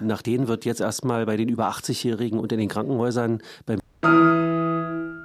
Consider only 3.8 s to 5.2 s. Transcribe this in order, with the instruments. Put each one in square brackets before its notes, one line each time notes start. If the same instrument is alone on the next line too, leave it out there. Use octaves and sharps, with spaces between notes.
[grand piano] E3 D#6 F6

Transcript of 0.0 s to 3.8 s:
Nach denen wird jetzt erstmal bei den über 80-Jährigen und in den Krankenhäusern beim